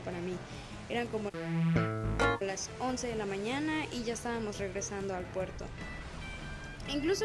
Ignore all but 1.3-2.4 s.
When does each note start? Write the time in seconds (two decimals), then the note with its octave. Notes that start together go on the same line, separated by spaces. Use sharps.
1.34 E3
1.76 A2
2.04 G#1
2.20 A#3 C#4 F4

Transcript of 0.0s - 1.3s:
para mí. Eran como